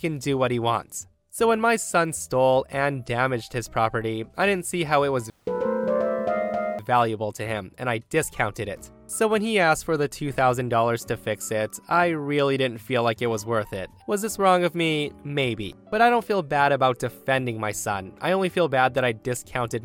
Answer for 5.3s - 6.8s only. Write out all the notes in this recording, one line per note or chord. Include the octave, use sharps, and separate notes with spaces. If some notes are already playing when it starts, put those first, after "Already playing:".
F#3 A4 B4
A#4 C5
A3
F#3 C5 D5
G#3 D5 E5
G#3
D#5 F5
G#3
G#3 D#5 F5